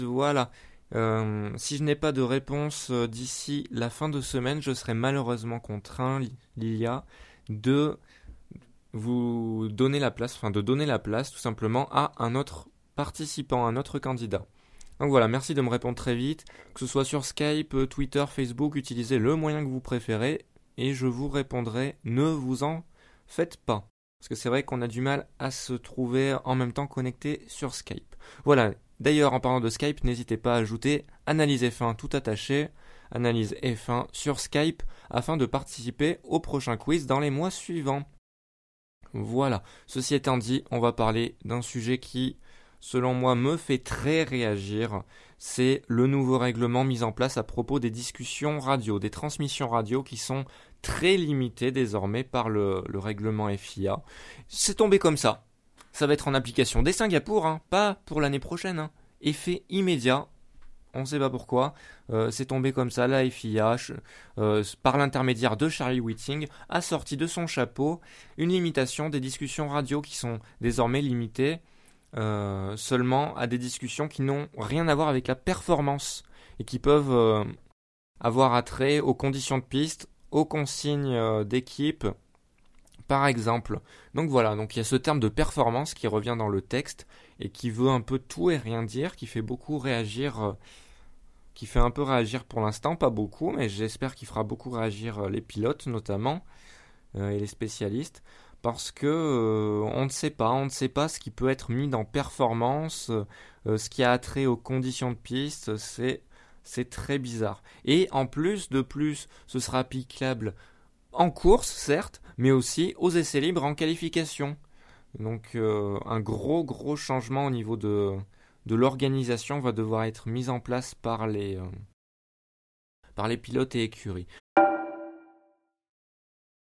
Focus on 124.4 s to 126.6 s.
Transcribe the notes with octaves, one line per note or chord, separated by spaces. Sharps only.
E4 D5 G5 F6